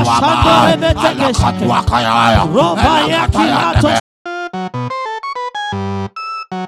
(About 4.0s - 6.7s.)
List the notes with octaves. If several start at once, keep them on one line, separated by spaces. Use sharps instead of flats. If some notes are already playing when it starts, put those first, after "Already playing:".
F4
F#3
B2
C5
A4
C#6
B4
G#5
G2
E6
F#3